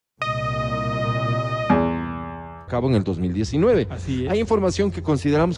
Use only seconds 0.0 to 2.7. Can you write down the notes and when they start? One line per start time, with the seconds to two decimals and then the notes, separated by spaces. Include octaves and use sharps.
0.22 C2 A#2 D#5
1.70 E2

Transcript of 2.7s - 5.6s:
cabo en el 2019. Así es. Hay información que consideramos